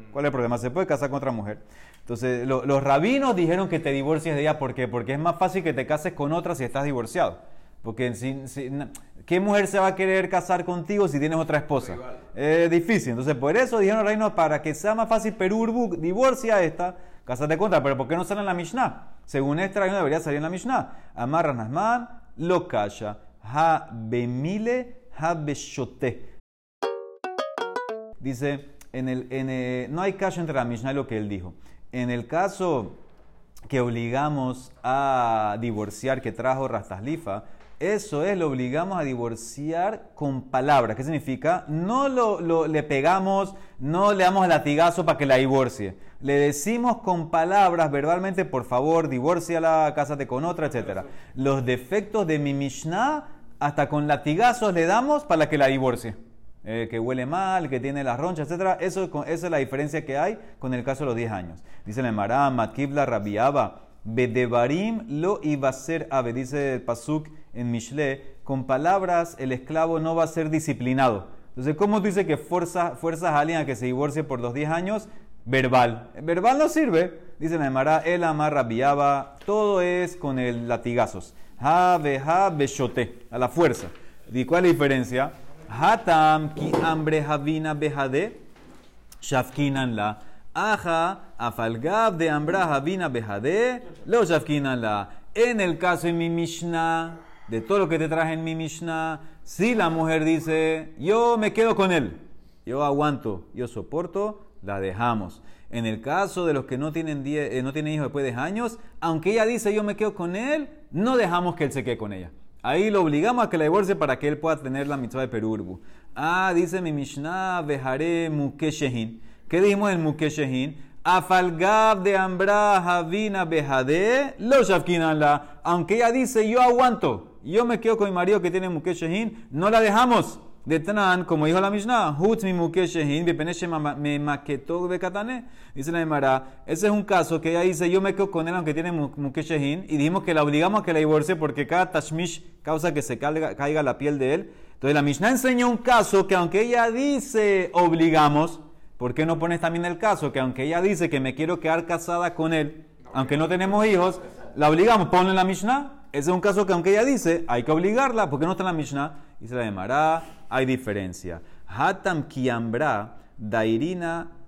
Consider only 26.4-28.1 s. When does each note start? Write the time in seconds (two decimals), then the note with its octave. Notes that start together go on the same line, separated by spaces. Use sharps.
26.83 G4 A#4 C#5
27.24 F#4
27.38 C#5 D#5
27.58 F#3 A#4
27.76 B4
27.89 A3